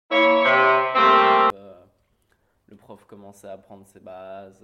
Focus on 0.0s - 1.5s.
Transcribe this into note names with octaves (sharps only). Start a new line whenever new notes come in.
A#3 E4 C#5
C3
G3 A3 A#3 C4